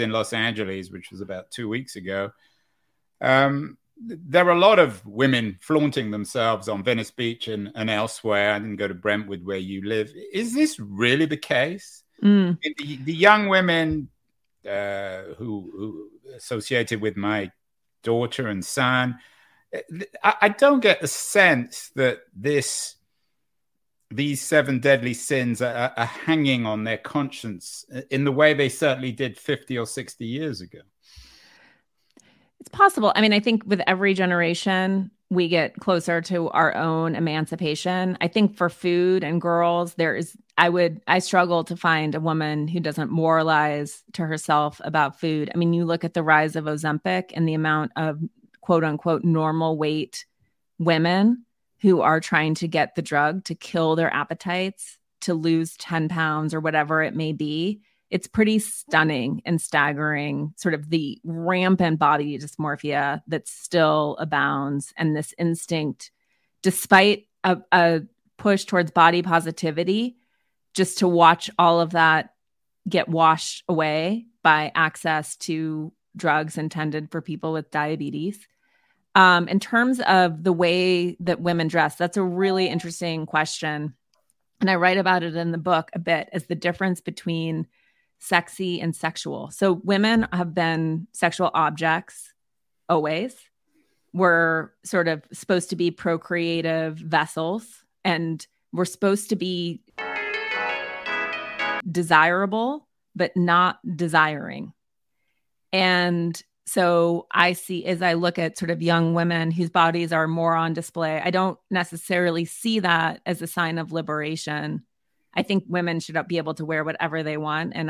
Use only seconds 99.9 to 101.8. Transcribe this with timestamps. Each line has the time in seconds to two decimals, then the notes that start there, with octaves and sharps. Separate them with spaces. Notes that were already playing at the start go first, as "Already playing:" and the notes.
99.98 G#2 F#3 C#4 A4
100.16 G#4
100.34 A4
100.51 G#2 F#3 C#4 B4
100.69 C#5
101.06 C#3 G#3 B3 E4 E5
101.33 D#5
101.59 C#3 G#3 B3 E4 C#5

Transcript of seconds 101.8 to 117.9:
desirable, but not desiring. And so I see as I look at sort of young women whose bodies are more on display, I don't necessarily see that as a sign of liberation. I think women should be able to wear whatever they want, and